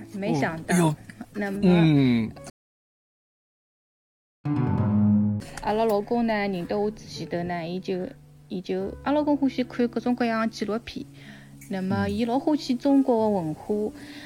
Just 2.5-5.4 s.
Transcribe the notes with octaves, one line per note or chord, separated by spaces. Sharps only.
D3
B2
G2
G#2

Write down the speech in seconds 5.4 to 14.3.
阿拉老公呢，认得我之前头呢，伊就伊就阿拉老公欢喜看各种各样的纪录片，那么伊老欢喜中国的文化，